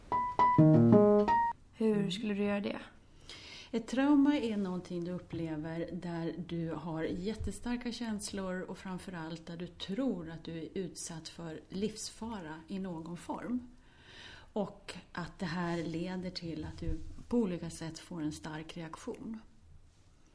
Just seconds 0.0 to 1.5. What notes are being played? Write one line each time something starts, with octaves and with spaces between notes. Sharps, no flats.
B5
B5
D#3
A#2
G#3
A#5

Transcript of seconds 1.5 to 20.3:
Hur mm. skulle du göra det? Ett trauma är någonting du upplever där du har jättestarka känslor och framförallt där du tror att du är utsatt för livsfara i någon form. Och att det här leder till att du på olika sätt får en stark reaktion.